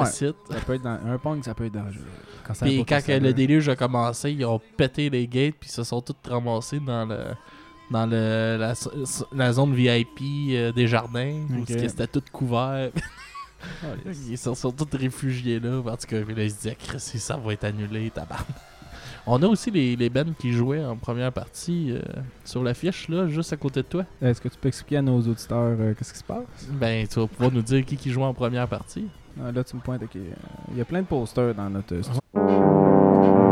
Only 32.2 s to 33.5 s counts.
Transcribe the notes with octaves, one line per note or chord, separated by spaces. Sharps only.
G2 G#3
D#2
C4
A3
A#2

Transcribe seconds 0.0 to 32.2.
le site. Ça peut être dans- un punk, ça peut être dangereux. Quand ça Puis quand que le déluge a commencé, ils ont pété les gates, puis ils se sont tous ramassés dans le dans le, la, la zone VIP euh, des jardins, où c'était tout couvert. Ah, Ils se sont tous réfugiés là. En tout cas, là, ils se disaient, Chris, ça va être annulé, tabarnak. On a aussi les, les bands qui jouaient en première partie euh, sur l'affiche, là, juste à côté de toi. Est-ce que tu peux expliquer à nos auditeurs euh, qu'est-ce qui se passe? Ben, tu vas pouvoir nous dire qui qui jouait en première partie. Ah, là, tu me pointes, ok. Il y a plein de posters dans notre studio.